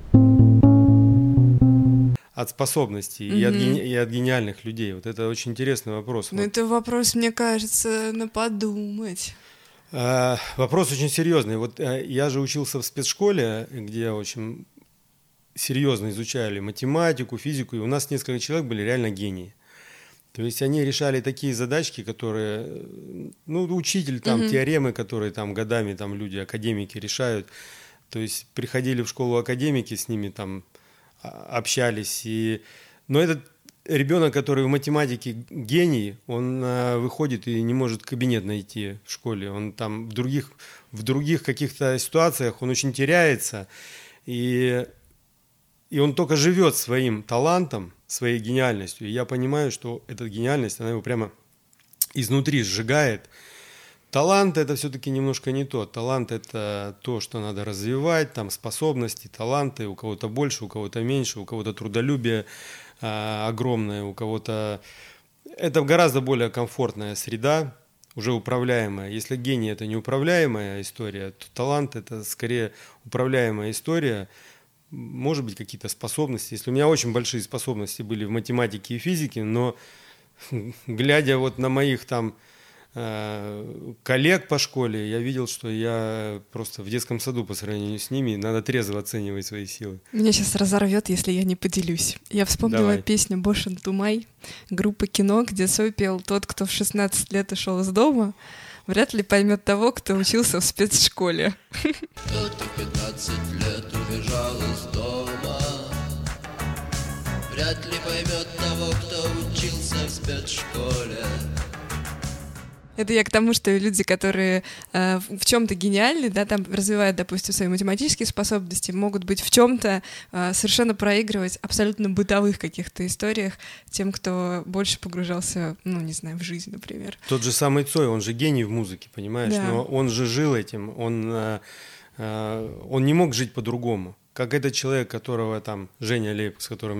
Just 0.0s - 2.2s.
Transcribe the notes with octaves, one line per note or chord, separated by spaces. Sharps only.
A2 C4
A2
A2 C#4
A2
B2
B2
B2 C4
B2